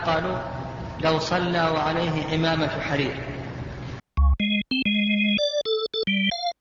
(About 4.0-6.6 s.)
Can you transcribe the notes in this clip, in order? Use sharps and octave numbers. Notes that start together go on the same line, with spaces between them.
C#2
G#3
C4
G#3
D5
A4
A4
G3
F5